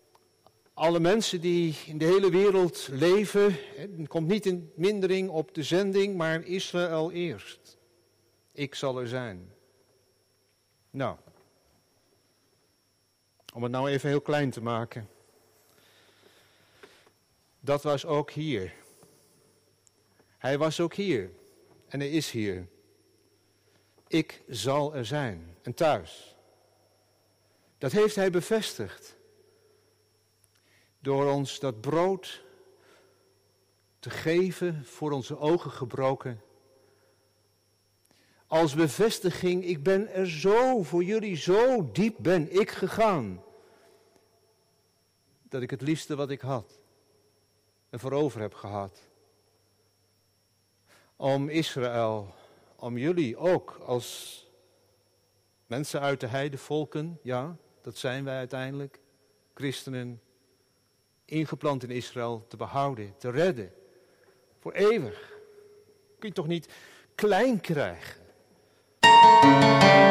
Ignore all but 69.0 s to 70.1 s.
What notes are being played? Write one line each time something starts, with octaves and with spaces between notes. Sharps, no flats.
A3 A#5
A3
C#3
A3
G3